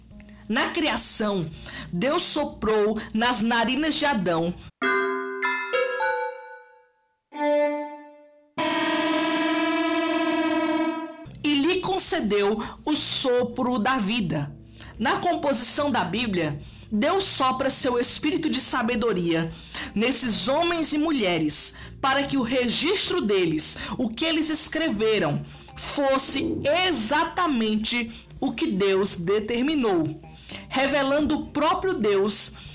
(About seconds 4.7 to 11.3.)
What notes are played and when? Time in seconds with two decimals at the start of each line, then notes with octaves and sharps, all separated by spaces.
4.82 C4 G4 F#6 G6
5.42 B5 E6 F6 A6 C7
5.73 B4 C5 G#6
6.00 A5 F#6
7.36 D4
8.58 D#4 E4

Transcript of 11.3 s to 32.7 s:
e lhe concedeu o sopro da vida. Na composição da Bíblia, Deus sopra seu espírito de sabedoria nesses homens e mulheres, para que o registro deles, o que eles escreveram, fosse exatamente o que Deus determinou revelando o próprio Deus